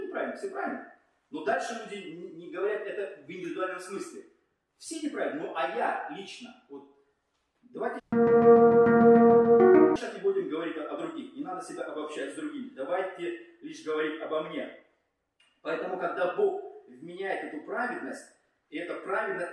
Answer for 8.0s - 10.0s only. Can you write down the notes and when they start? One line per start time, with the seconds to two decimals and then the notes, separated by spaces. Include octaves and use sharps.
8.12 A#3
8.27 A#3
8.42 A#3
8.56 A#3
8.71 A#3
8.86 A#3
9.01 A#3
9.15 A#3
9.30 A#3
9.45 A#3
9.60 F#4
9.74 D#4